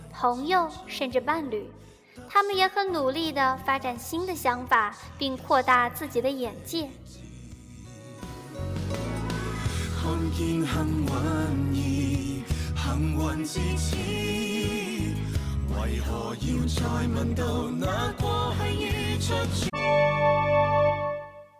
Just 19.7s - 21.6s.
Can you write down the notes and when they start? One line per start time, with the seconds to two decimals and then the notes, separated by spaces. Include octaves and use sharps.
19.72 G1 D5 A5 C#6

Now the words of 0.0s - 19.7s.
朋友，甚至伴侣。他们也很努力地发展新的想法，并扩大自己的眼界。为何要再问到那过去与出处？